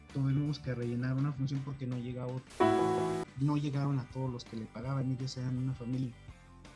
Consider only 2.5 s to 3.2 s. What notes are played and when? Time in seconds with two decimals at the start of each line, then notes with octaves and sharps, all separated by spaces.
2.60 A2 E4 F#4
2.79 E3
2.98 E3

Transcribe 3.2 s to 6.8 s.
no llegaron a todos los que le pagaban, ellos eran una familia.